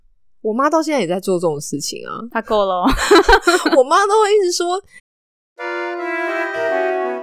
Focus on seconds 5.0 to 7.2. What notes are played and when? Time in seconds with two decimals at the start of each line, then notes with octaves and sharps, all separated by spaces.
5.59 F4 B4 D5 F5 A#5
5.98 E4 E5
6.27 G4 D#5
6.54 E4 A#4
6.71 C#4 F#4
7.04 B3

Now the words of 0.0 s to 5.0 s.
我妈到现在也在做这种事情啊。她够了、哦，我妈都会一直说，